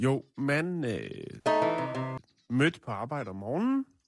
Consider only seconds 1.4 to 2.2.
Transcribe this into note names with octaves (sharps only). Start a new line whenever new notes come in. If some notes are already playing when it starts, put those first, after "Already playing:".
A3 D#4
E3
C3
C3